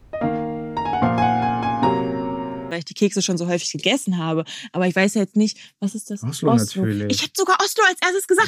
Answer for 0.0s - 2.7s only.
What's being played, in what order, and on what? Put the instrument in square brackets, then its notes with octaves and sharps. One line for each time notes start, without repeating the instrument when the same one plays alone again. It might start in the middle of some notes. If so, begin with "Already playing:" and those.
[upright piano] D#5
D#3 A#3 F5
A#5
G#5
F#5
A#2 F3 A#3 F5
G#5
F#5
G#5
G#5
C3 F#3 A#3 A#5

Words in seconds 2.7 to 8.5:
weil ich die Kekse schon so häufig gegessen habe. Aber ich weiß ja jetzt nicht, was ist das? Oslo natürlich. Ich hätte sogar Oslo als erstes gesagt.